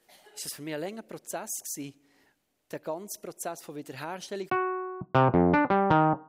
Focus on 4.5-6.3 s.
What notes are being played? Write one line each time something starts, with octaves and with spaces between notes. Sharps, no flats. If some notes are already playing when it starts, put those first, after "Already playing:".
F#4
C3
F2
D4
G3
D#3